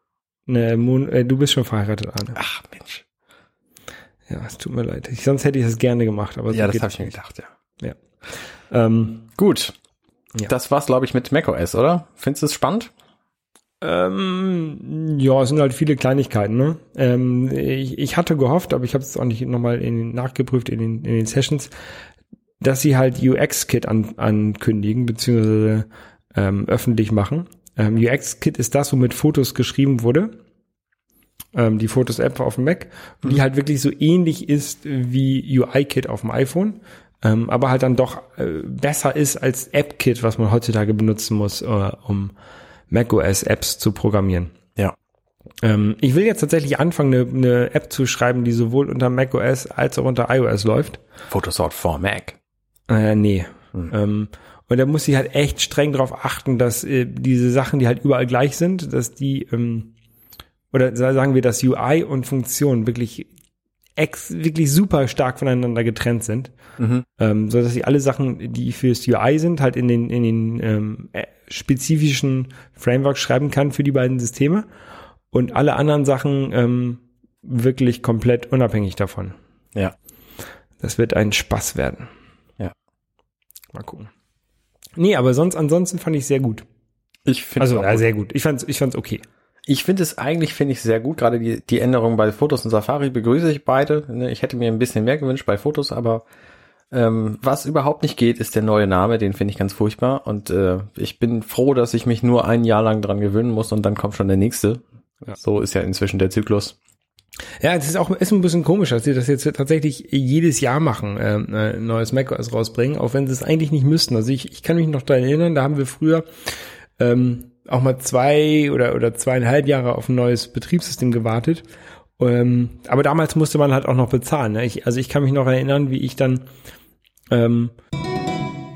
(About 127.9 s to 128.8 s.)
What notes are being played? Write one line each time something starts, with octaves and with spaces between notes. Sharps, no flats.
C#3 E4
F#4
E3 G#3 C#4 F#4
E4
C#3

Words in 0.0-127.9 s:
Ne, Mon, äh, du bist schon verheiratet, Arne. Ach, Mensch. Ja, es tut mir leid. Ich, sonst hätte ich das gerne gemacht, aber so Ja, das habe ich mir gedacht, ja. Ja. Ähm, Gut. Ja. Das war's, glaube ich, mit macOS, oder? Findest du es spannend? Ähm, ja, es sind halt viele Kleinigkeiten. Ne? Ähm, ich, ich hatte gehofft, aber ich habe es auch nicht nochmal in, nachgeprüft in den, in den Sessions, dass sie halt UX-Kit an, ankündigen, beziehungsweise ähm, öffentlich machen. Ähm, UX-Kit ist das, womit Fotos geschrieben wurde. Ähm, die Fotos-App auf dem Mac, die Mhm. halt wirklich so ähnlich ist wie UI-Kit auf dem iPhone, ähm, aber halt dann doch äh, besser ist als App-Kit, was man heutzutage benutzen muss, äh, um macOS-Apps zu programmieren. Ja. Ähm, ich will jetzt tatsächlich anfangen, eine, eine App zu schreiben, die sowohl unter macOS als auch unter iOS läuft. Photosort for Mac. Äh, nee. Ähm, und da muss ich halt echt streng darauf achten, dass äh, diese Sachen, die halt überall gleich sind, dass die, ähm, oder sa- sagen wir, dass UI und Funktion wirklich ex wirklich super stark voneinander getrennt sind, Mhm. ähm, so dass sie alle Sachen, die fürs UI sind, halt in den in den ähm, äh, spezifischen Frameworks schreiben kann für die beiden Systeme und alle anderen Sachen ähm, wirklich komplett unabhängig davon. Ja. Das wird ein Spaß werden. Ja. Mal gucken. Nee, aber sonst, ansonsten fand ich sehr gut. Ich finde Also, äh, sehr gut. Ich fand's, ich fand's okay. Ich finde es eigentlich, finde ich sehr gut. Gerade die, die Änderungen bei Fotos und Safari begrüße ich beide. Ne, Ich hätte mir ein bisschen mehr gewünscht bei Fotos, aber ähm, was überhaupt nicht geht, ist der neue Name. Den finde ich ganz furchtbar. Und äh, ich bin froh, dass ich mich nur ein Jahr lang dran gewöhnen muss und dann kommt schon der nächste. Ja. So ist ja inzwischen der Zyklus. Ja, das ist auch ist ein bisschen komisch, dass sie das jetzt tatsächlich jedes Jahr machen, ähm, äh, ein neues macOS rausbringen, auch wenn sie es eigentlich nicht müssten. Also ich, ich kann mich noch daran erinnern, da haben wir früher ähm, auch mal zwei oder oder zweieinhalb Jahre auf ein neues Betriebssystem gewartet. Ähm, aber damals musste man halt auch noch bezahlen. Ne? Ich, also ich kann mich noch erinnern, wie ich dann ähm,